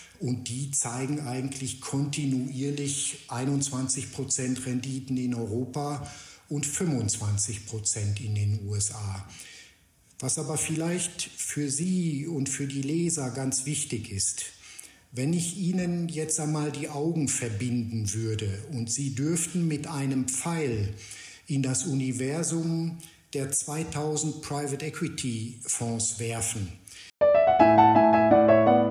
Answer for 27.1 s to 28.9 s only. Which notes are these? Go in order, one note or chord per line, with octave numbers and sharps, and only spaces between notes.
D5
E5
F#5
A2 E5 G#5
F#5 A5
A2 E5 G#5
E5 G#5
A2 D5 F#5
C#5 E5
B3 D5 F#5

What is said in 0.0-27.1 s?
und die zeigen eigentlich kontinuierlich 21 Prozent Renditen in Europa und 25 Prozent in den USA. Was aber vielleicht für Sie und für die Leser ganz wichtig ist, wenn ich Ihnen jetzt einmal die Augen verbinden würde und Sie dürften mit einem Pfeil in das Universum der 2000 Private Equity Fonds werfen,